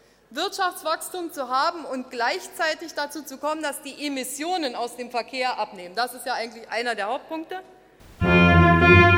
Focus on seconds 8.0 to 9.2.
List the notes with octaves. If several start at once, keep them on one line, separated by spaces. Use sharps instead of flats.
F2 F4
E2
F2 F4
G2